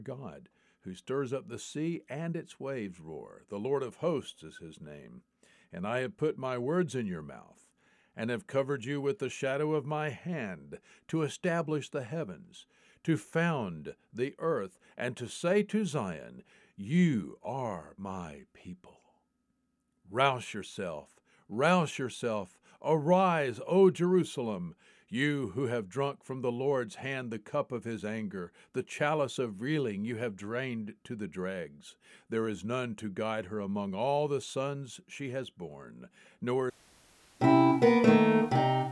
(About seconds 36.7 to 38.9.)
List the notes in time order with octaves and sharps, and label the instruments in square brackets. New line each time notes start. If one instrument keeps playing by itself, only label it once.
[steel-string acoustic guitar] C3 E4 [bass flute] C#4
[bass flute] A#3 [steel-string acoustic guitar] B3 A#4
[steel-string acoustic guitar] D#3 A3
C3 D#4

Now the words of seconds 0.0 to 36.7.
God, who stirs up the sea and its waves roar. The Lord of hosts is his name. And I have put my words in your mouth and have covered you with the shadow of my hand, to establish the heavens, to found the earth, and to say to Zion, You are my people. Rouse yourself, rouse yourself, arise, O Jerusalem. You who have drunk from the Lord's hand the cup of his anger, the chalice of reeling you have drained to the dregs. There is none to guide her among all the sons she has borne, nor